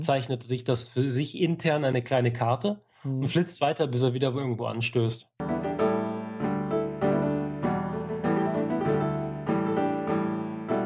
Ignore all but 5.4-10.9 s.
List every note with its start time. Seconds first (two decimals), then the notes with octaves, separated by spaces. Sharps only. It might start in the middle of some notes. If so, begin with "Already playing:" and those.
Already playing: E2 D3 G3
5.48 B3 E4
5.63 D4 G4
5.79 A2 G3 E4 A4
6.40 D2 D3 G3
6.71 E4 A4
7.01 D2 D3 G3 D4 G4
7.11 B3 E4
7.22 A3 D4
7.62 E2 B2 G3
7.93 A3
8.09 A3
8.24 A2 E3 G3 B3
8.36 G4
8.45 E4
8.54 A3 D4
8.70 B3 E4
8.81 G4
8.85 D2 D3 G3 E4 A4
8.94 G4
9.00 E4 A4
9.47 A2 E3 G3
9.66 A4
9.77 D4 G4
10.07 A2 E3 G3
10.68 B2 G3 E4 A4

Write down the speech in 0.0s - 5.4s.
zeichnet sich das für sich intern eine kleine Karte mhm. und flitzt weiter, bis er wieder irgendwo anstößt.